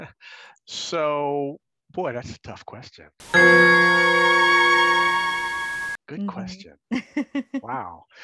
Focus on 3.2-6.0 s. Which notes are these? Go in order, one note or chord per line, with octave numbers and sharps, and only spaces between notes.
F3 B3 A#5 C#6 G#6 C7